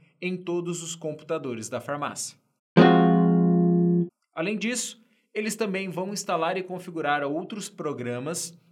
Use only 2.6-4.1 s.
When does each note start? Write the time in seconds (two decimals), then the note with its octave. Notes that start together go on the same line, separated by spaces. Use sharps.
2.77 F3 G#3 C4 F4 F#4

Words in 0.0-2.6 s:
em todos os computadores da farmácia.